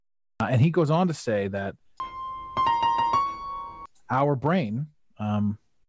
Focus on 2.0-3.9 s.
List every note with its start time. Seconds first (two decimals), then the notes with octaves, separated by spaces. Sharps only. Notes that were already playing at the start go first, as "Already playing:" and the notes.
Already playing: C6
2.57 C6
2.67 A#5
2.83 A#5
2.98 A#5
3.13 C#6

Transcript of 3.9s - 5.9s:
our brain, um,